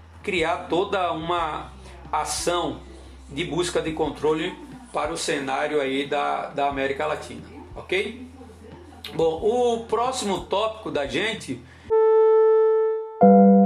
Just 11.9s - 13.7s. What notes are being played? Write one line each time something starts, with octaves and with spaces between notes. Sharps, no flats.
A4
G3 B4 F5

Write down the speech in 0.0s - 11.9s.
criar toda uma ação de busca de controle para o cenário aí da, da América Latina, ok? Bom, o próximo tópico da gente